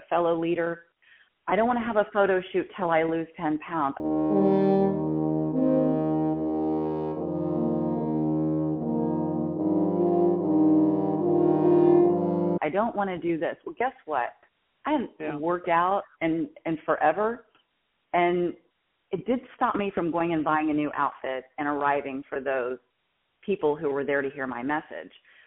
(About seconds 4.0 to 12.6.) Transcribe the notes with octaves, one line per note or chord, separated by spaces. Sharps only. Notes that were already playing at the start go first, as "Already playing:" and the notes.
Already playing: D#2 D#3
G3
D#2 D#3
D#2 D#3 C4
D#4
D#2 D#3
F2 D#3
A#3
D#2 D#3
F2 D#3 A#3
G2 F3 D#4
F4
G2 D#3 D#4
G2 D#3 F4
F4
G2 F3